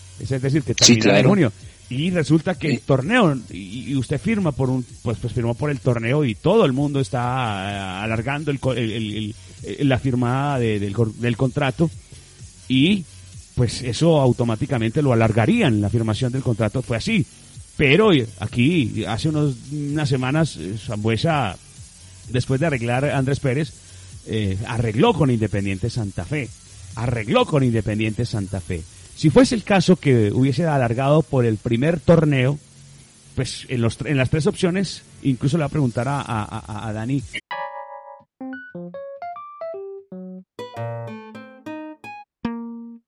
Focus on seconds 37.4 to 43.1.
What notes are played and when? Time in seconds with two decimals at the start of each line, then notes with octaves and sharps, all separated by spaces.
37.51 C#5 D5 G#5 A#5 B5
38.41 C4
38.53 F#6
38.75 F3
38.94 C#5
39.22 F5
39.36 D6
39.61 E5
39.74 G4
40.12 F#3
40.59 B4
40.76 A#2
41.07 A3
41.35 C4
41.66 D#4
42.04 G#5
42.45 A#3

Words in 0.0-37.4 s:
Es decir, que termina en junio. Y resulta que el torneo, y, usted firma por un, pues, pues firmó por el torneo y todo el mundo está eh, alargando el, la firmada del, del contrato y pues eso automáticamente lo alargarían, la firmación del contrato fue así. Pero aquí, hace unos, unas semanas, eh, Zambuesa, después de arreglar a Andrés Pérez, eh, arregló con Independiente Santa Fe arregló con Independiente Santa Fe. Si fuese el caso que hubiese alargado por el primer torneo, pues en, los, en las tres opciones, incluso le voy a preguntar a, a, Dani